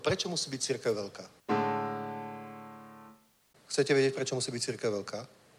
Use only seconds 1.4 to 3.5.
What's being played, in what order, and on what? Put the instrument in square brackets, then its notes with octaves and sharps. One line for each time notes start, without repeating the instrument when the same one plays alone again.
[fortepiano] A2 D3 G#3